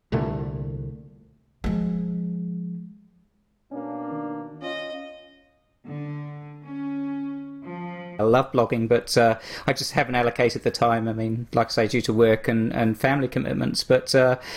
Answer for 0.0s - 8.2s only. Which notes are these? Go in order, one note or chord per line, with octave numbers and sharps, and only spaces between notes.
C2 A#2 D3 A3
F3 G#3
B2 A#3 C#4 D4
D#3
C#4 F4 D#5
D3
C#4
F3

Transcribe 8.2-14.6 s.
I love blogging, but uh, I just haven't allocated the time. I mean, like I say, due to work and, and family commitments. But uh,